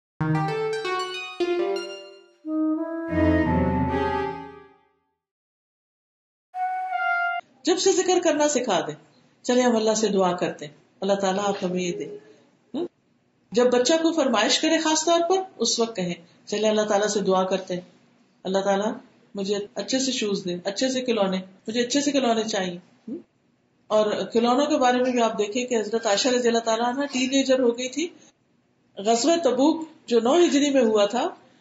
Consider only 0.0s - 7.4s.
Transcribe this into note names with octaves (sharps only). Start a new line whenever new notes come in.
D#3
G4
A4
G5
F#4
F#6
D#6
F4
G3
F6
D#4
E4
F2 D#4
E2 C3 F#3 A5
C#4 G4 G#4
F#5
F5